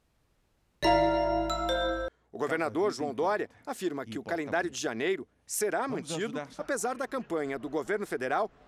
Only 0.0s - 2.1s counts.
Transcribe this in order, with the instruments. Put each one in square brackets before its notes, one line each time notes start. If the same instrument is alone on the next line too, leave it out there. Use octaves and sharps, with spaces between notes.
[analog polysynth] G#1 E4 F5 [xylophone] D5 E5 A#5
[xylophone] E6
C5